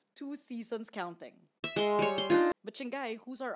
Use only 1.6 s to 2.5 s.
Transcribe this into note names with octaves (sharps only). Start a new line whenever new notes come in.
E5
G#3 C6
G3 C#5
C6
D4 D#4 F4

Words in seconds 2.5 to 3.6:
But Chingai, who's our